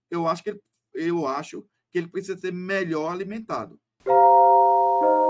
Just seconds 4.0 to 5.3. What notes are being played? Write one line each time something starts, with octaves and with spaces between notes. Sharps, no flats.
G4 C5 F5 A#5
D#4 C5 D#5 A#5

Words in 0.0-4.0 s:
Eu acho que ele, eu acho que ele precisa ser melhor alimentado.